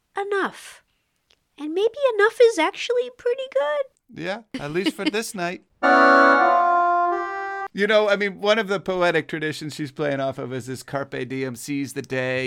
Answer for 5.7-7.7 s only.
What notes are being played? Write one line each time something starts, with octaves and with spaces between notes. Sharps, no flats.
B3 C#4 E4 D5 F#5 F6
F4
G4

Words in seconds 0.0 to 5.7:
enough. And maybe enough is actually pretty good. Yeah, at least for this night.